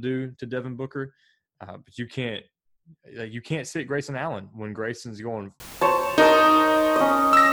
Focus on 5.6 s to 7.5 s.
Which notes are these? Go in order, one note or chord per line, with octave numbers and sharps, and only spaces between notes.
C5 C#5 A5
D#4 A#4 D#5 A5
C#4 D#5
E6 A#6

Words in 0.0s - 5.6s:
do to Devin Booker. Uh, but you can't you can't sit Grayson Allen when Grayson's going